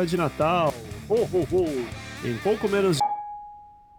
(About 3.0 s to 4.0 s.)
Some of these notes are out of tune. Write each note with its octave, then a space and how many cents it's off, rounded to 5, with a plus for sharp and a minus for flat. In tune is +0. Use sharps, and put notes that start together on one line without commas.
G#5 +0